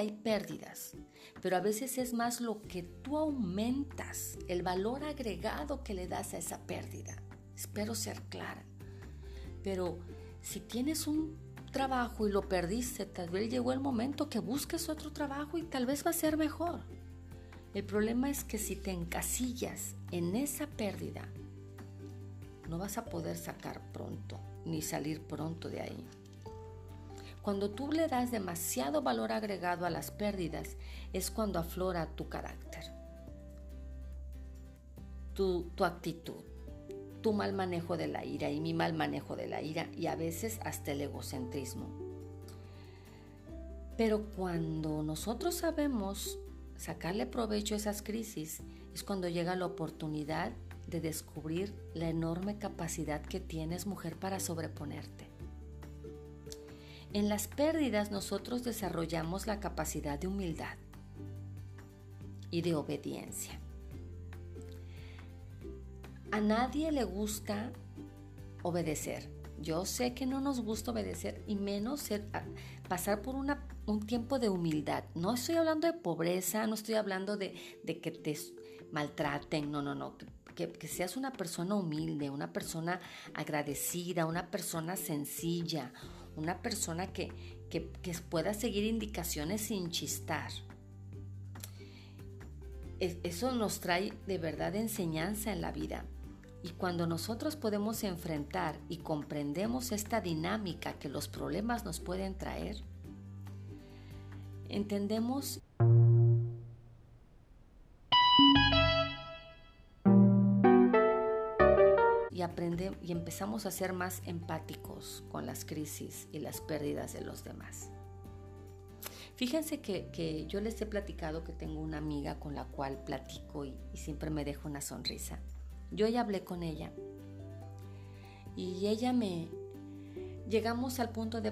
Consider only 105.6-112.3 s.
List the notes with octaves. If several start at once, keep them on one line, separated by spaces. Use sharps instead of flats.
A#2
B5
C#4
F#1 G#5
E5
A#2 G3
B3 F#4 G5
A4 E5
C#2 F#4 D5 D#5
G4 D5
A#4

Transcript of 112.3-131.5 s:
y aprendemos y empezamos a ser más empáticos con las crisis y las pérdidas de los demás. Fíjense que, yo les he platicado que tengo una amiga con la cual platico y, y siempre me deja una sonrisa. Yo ya hablé con ella y ella me... Llegamos al punto de